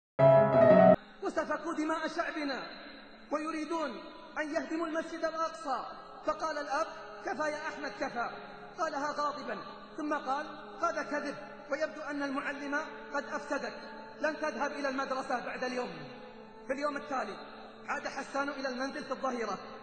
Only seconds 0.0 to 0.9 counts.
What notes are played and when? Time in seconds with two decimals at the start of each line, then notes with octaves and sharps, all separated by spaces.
0.19 C#3 E5
0.36 G#3
0.53 B2 E5
0.61 D#5
0.70 F#3 E5
0.79 F#5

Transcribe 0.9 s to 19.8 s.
وسفكوا دماء شعبنا ويريدون أن يهدموا المسجد الأقصى. فقال الأب كفى يا أحمد كفى. قالها غاضبا. ثم قال هذا كذب ويبدو أن المعلم قد أفسدك. لن تذهب إلى المدرسة بعد اليوم. في اليوم التالي عاد حسان إلى المنزل في الظهيرة